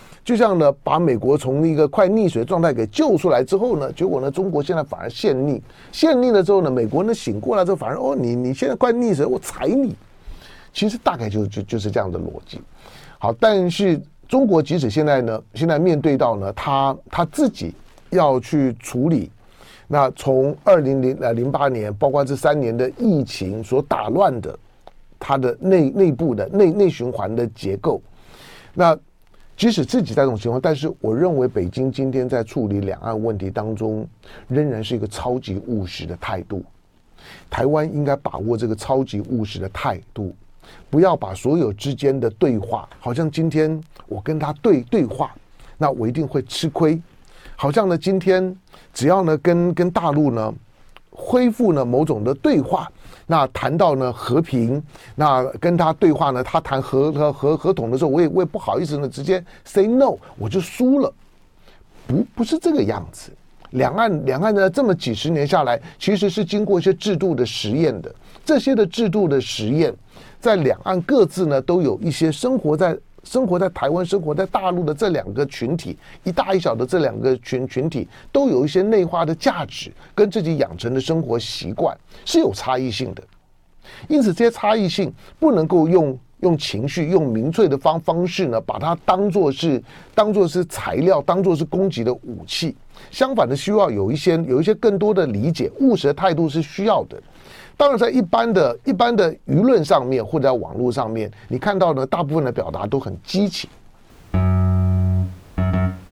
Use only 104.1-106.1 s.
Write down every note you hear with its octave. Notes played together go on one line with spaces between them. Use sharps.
F#2
F#2
F#2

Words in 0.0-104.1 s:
就像呢把美国从一个快溺水的状态给救出来之后呢，结果呢中国现在反而陷溺，陷溺了之后呢，美国呢醒过来之后反而哦你你现在快溺水，我踩你。其实大概就就就是这样的逻辑。好，但是。中国即使现在呢，现在面对到呢，他他自己要去处理，那从二零零呃零八年，包括这三年的疫情所打乱的，它的内内部的内内循环的结构，那即使自己在这种情况，但是我认为北京今天在处理两岸问题当中，仍然是一个超级务实的态度。台湾应该把握这个超级务实的态度。不要把所有之间的对话，好像今天我跟他对对话，那我一定会吃亏。好像呢，今天只要呢跟跟大陆呢恢复呢某种的对话，那谈到呢和平，那跟他对话呢，他谈和和和合同的时候，我也我也不好意思呢直接 say no，我就输了。不不是这个样子。两岸两岸呢这么几十年下来，其实是经过一些制度的实验的，这些的制度的实验。在两岸各自呢，都有一些生活在生活在台湾、生活在大陆的这两个群体，一大一小的这两个群群体，都有一些内化的价值跟自己养成的生活习惯是有差异性的。因此，这些差异性不能够用用情绪、用民粹的方方式呢，把它当做是当做是材料、当做是攻击的武器。相反的，需要有一些有一些更多的理解、务实的态度是需要的。当然，在一般的、一般的舆论上面，或者在网络上面，你看到呢，大部分的表达都很激情。